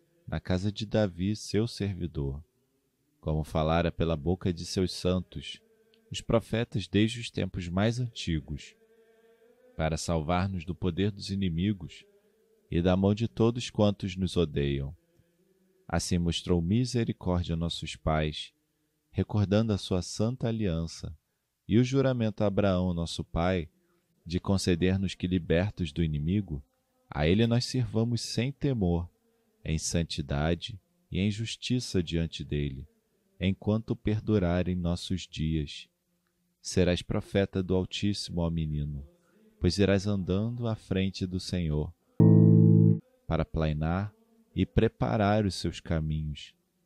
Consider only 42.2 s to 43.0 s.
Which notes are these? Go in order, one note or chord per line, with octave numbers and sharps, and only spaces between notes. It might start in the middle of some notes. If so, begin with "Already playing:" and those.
Already playing: A2 E3 A3 C4 D#4